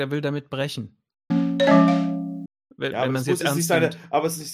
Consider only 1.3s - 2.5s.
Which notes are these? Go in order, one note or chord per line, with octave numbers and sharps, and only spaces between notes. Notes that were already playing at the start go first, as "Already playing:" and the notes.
Already playing: F3 A#3 C#4
C#5
F3 G#3 C#4 D#5
F5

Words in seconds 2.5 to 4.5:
Wenn, Ja, wenn aber, es es jetzt muss- ist ernst seine, aber es ist nicht